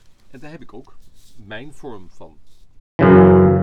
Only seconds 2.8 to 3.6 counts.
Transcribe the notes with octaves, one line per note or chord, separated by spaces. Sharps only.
F#2 C#3 E3